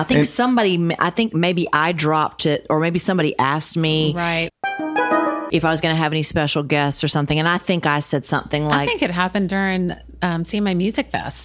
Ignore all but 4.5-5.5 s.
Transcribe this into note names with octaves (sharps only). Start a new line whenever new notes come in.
G5
D#4
B4 G#5
D#4 E4 D#5
D5